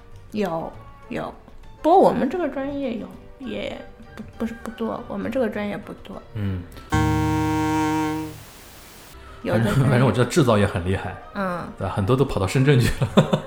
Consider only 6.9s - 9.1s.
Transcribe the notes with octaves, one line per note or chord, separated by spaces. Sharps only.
D#2 A2 D#3